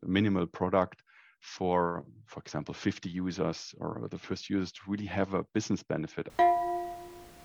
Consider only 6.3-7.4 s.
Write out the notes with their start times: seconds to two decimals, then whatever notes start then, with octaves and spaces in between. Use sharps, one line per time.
6.39 F4 F5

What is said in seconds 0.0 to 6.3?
minimal product for, for example, 50 users or the first users to really have a business benefit